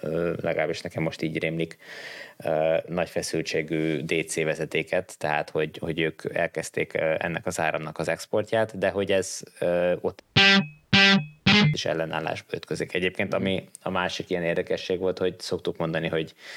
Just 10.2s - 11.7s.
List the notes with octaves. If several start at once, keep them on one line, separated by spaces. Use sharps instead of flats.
G3
G3
G3
G#3